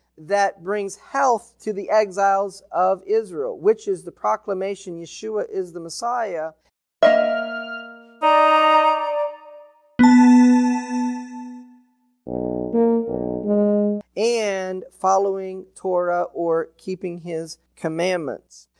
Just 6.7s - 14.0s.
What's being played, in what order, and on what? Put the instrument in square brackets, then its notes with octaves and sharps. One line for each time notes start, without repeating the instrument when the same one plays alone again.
[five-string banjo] A#3 D#5 E5 [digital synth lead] F6
[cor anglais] D#4 [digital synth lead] D5 [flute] A#5
[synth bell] B3 A5
[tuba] B1
A#3
B1
G#3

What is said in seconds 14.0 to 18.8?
and following Torah or keeping his commandments.